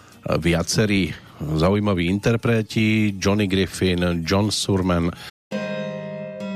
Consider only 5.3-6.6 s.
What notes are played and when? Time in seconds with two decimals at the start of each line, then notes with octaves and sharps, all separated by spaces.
5.51 G#2 D#3 G3 C5 D#5
6.40 G3